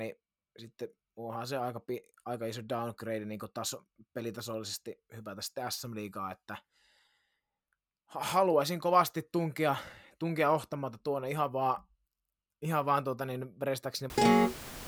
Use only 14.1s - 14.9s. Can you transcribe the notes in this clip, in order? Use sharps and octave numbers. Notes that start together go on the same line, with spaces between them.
F#3 A#3 G#4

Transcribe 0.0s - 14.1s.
niin sitten onhan se aika, aika iso downgrade niin taso, pelitasollisesti hypätä sitten SM-liigaa, että haluaisin kovasti tunkea, tunkea ohtamalta tuonne ihan vaan, ihan vaan tuota, niin restääkseni